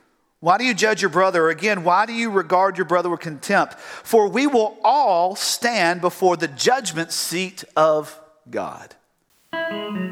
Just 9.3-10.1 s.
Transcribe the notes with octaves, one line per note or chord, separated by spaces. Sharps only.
E4
G#3
F#3